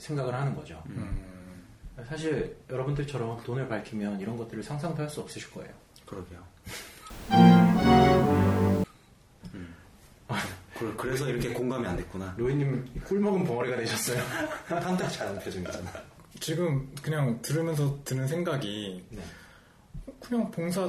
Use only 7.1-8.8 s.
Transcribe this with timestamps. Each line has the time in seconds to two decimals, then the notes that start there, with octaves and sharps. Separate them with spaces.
7.31 A2 F3 A#3 G5
7.78 D#2 C#3 F#3 A#3 F#5
8.26 G1 G2 D3 F#3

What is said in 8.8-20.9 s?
음. 그- 그래서 이렇게 공감이 안 됐구나. 로이님 꿀먹은 벙어리가 되셨어요. 탐탁치 않은 표정이잖아. 지금 그냥 들으면서 드는 생각이 네. 그냥 봉사